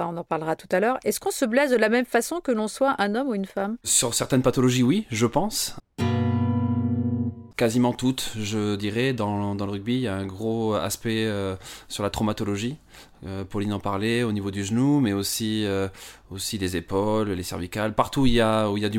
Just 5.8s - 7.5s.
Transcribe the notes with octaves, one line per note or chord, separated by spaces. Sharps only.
G2 B2 A#3 B4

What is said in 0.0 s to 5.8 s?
Hein, on en parlera tout à l'heure. Est-ce qu'on se blesse de la même façon que l'on soit un homme ou une femme? Sur certaines pathologies, oui, je pense.